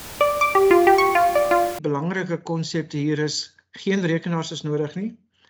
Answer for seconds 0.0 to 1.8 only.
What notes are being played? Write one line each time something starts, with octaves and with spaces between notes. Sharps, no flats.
D5
D6
G4
F4
G4
C#6
F4
D5
F4